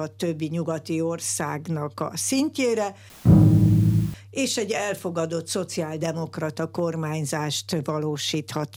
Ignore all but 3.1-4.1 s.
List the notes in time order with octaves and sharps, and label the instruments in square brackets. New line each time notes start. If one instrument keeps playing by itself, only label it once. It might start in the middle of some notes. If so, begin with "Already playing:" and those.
[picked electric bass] A1 G2 D#3 G3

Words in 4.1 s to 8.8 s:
és egy elfogadott szociáldemokrata kormányzást valósíthat